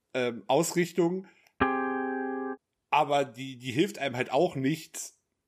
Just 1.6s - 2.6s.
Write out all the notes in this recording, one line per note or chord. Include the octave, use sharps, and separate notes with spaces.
C4 G4 G#4 G5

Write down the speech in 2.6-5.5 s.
aber die, die hilft einem halt auch nicht